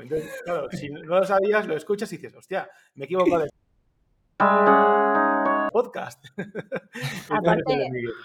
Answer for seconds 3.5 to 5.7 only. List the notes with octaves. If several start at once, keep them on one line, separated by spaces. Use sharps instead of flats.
G3 G#3 E5
C#4 G#4 F#5
D#4
C#5